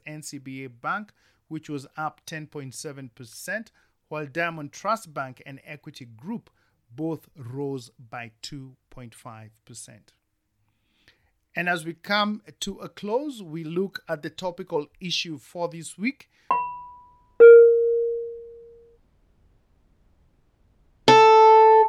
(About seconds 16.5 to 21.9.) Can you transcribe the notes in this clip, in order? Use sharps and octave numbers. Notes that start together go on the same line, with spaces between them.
B5
A#4
A4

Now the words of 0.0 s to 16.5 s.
NCBA Bank, which was up 10.7%, while Diamond Trust Bank and Equity Group both rose by 2.5%. And as we come to a close, we look at the topical issue for this week,